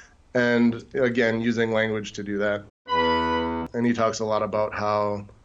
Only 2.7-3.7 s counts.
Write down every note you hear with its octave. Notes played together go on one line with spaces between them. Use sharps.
E2 B4 B5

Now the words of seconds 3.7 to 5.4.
And he talks a lot about how